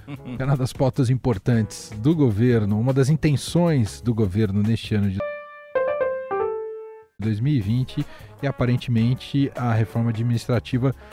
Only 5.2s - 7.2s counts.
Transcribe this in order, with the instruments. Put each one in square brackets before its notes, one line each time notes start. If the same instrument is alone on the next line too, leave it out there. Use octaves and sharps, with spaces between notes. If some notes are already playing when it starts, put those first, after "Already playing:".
Already playing: [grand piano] D5
C5
D5
C5
G4
A4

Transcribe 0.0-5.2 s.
era uma das pautas importantes do governo, uma das intenções do governo neste ano de